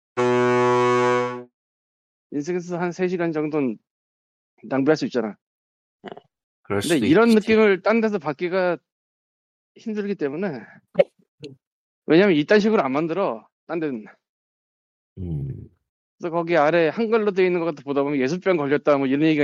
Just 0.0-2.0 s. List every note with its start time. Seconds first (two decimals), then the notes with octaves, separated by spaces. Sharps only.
0.18 B2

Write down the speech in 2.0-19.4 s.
인생에서 한 3시간 정도는 낭비할 수 있잖아. 그럴 근데 수도 이런 있지. 느낌을 딴 데서 받기가 힘들기 때문에 왜냐면 이딴 식으로 안 만들어. 딴 데는. 음, 그래서 거기 아래 한글로 되어 있는 것 같아 보다 보면 예술병 걸렸다 뭐 이런 얘기가